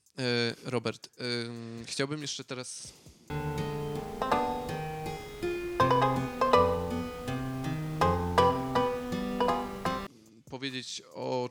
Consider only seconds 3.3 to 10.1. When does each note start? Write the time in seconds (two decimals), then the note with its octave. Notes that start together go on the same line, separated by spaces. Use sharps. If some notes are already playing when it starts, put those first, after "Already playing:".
Already playing: D#2 D3
3.58 G#3
3.95 D#2
4.22 C4
4.31 B3 D4 G#4
4.69 D#3
5.06 G#4
5.42 F4
5.80 C3 C5
5.91 B4
6.02 G#4 C5
6.16 B3
6.41 C5
6.53 F2 B4 D5
6.90 B3
7.28 C3
7.64 D#3
8.01 F2 G#4 C5
8.38 C3 G4 B4
8.75 B3 G4 B4
9.12 G3
9.40 B4
9.48 G3 F4 G#4
9.85 G3 C4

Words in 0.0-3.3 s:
E, Robert, em, chciałbym jeszcze teraz